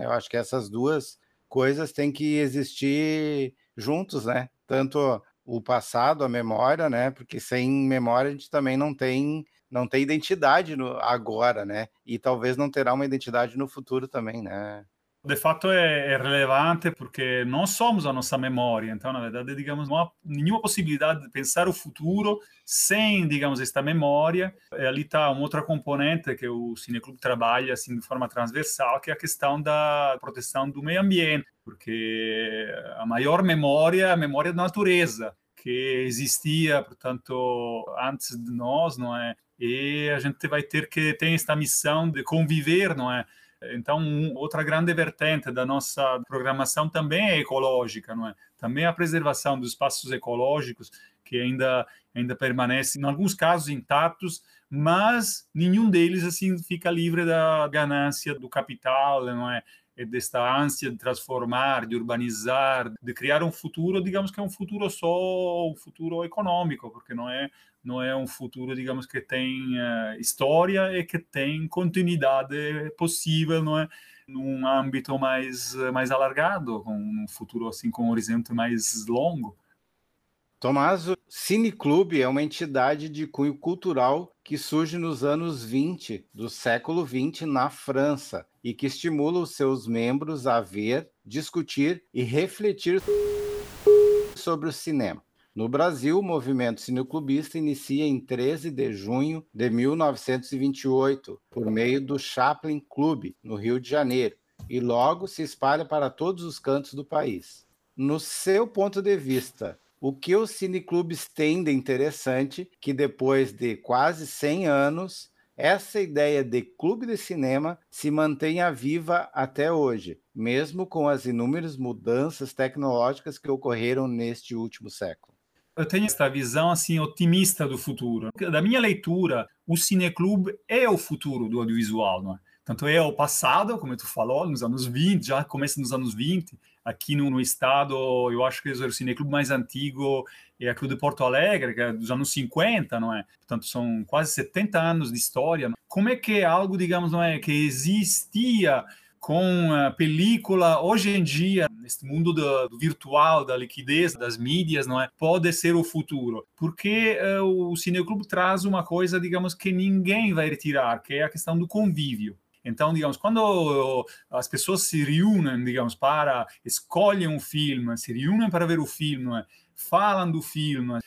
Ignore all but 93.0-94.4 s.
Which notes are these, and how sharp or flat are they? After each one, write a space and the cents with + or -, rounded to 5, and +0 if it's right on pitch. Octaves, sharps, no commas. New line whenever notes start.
G#4 -10
G#4 +0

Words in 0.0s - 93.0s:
Eu acho que essas duas coisas têm que existir juntos, né? Tanto o passado, a memória, né? Porque sem memória a gente também não tem não tem identidade no agora, né? E talvez não terá uma identidade no futuro também, né? De fato é, é, relevante porque nós somos a nossa memória, então na verdade, digamos, não há nenhuma possibilidade de pensar o futuro sem, digamos, esta memória. E ali está um outro componente que o Cineclube trabalha assim de forma transversal, que é a questão da proteção do meio ambiente, porque a maior memória é a memória da natureza que existia, portanto, antes de nós, não é? E a gente vai ter que ter esta missão de conviver, não é? Então, outra grande vertente da nossa programação também é ecológica, não é? Também a preservação dos espaços ecológicos, que ainda, ainda permanecem, em alguns casos, intactos, mas nenhum deles assim fica livre da ganância do capital, não é? Desta ânsia de transformar, de urbanizar, de criar um futuro, digamos que é um futuro só um futuro econômico, porque não é não é um futuro, digamos que tem uh, história e que tem continuidade possível, não é? Num âmbito mais mais alargado, um futuro assim com um horizonte mais longo. Tomás, o Cineclube é uma entidade de cunho cultural que surge nos anos 20 do século 20 na França e que estimula os seus membros a ver, discutir e refletir